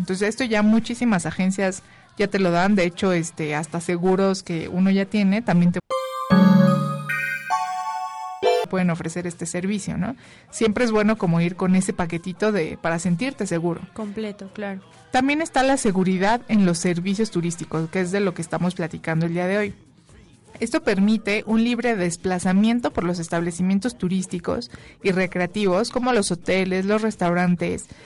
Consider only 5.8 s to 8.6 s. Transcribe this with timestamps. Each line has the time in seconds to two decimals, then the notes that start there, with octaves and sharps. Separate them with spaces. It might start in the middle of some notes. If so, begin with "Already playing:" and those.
5.90 C5 C6 D6
6.30 D3 F#3 G#3 C#5
6.67 D#6
7.09 F#6 G6 A#6 C7 D7 D#7
7.50 F#5 A5 C#6
8.43 G4 A4 B4 E5 F5 A5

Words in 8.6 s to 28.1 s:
pueden ofrecer este servicio, ¿no? Siempre es bueno como ir con ese paquetito de para sentirte seguro. Completo, claro. También está la seguridad en los servicios turísticos, que es de lo que estamos platicando el día de hoy. Esto permite un libre desplazamiento por los establecimientos turísticos y recreativos como los hoteles, los restaurantes,